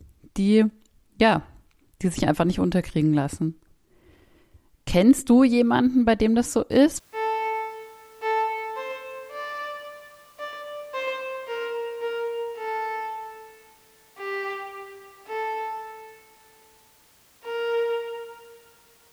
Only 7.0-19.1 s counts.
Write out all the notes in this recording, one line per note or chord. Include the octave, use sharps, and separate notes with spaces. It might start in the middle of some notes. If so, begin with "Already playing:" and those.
A4
A4
C5
D5
D5
C5
A#4
A#4
A4
G4
A4
A#4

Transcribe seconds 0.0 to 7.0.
die, ja, die sich einfach nicht unterkriegen lassen. Kennst du jemanden, bei dem das so ist?